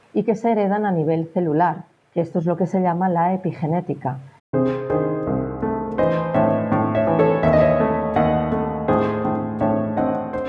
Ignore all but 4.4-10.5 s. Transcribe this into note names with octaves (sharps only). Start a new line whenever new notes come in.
C3 G#4 C5
D#3 G#4 C5
C2
A3
E3 C5 D#5
A2 C#5 E5
A2
C#5 E5
E3
A4 C#5
D#2 E5
D#5
C#5 E5
A3
D#2 D#5 F#5
A3
A2 G#4 C5
A2
A2 C#5 E5
C4 D#5 F#5
C5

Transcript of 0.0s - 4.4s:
y que se heredan a nivel celular, que esto es lo que se llama la epigenética.